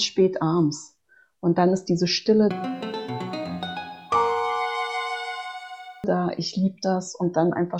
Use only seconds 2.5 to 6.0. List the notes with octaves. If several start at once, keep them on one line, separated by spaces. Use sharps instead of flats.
F#3
C4
A3
A4
B2
F#3
D#4
F2
F#5
G#5
A#4 F#5 G#5 A#5 C6 D6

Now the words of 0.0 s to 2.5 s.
spät abends. Und dann ist diese Stille